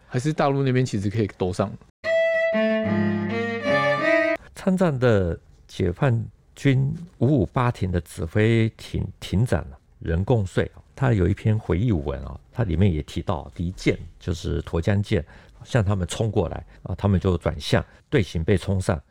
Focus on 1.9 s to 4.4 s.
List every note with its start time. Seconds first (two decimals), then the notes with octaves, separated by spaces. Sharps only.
2.03 E5
2.52 A3
2.82 G#2 F3
3.29 A#3
3.63 C#3 D5
4.00 D#4 E4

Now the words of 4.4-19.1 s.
参战的解放军五五八艇的指挥艇艇长任共岁，他有一篇回忆文啊，他里面也提到敌舰就是沱江舰向他们冲过来啊，他们就转向，队形被冲散。